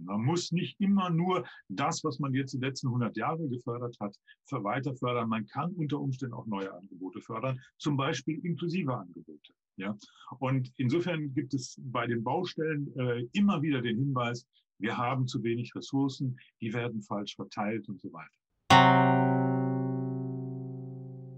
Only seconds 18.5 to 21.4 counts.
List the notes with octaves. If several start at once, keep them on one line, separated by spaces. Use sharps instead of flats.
C3 F#3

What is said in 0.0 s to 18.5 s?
Man muss nicht immer nur das, was man jetzt die letzten 100 Jahre gefördert hat, weiter fördern. Man kann unter Umständen auch neue Angebote fördern, zum Beispiel inklusive Angebote. Ja, und insofern gibt es bei den Baustellen äh, immer wieder den Hinweis, wir haben zu wenig Ressourcen, die werden falsch verteilt und so weiter.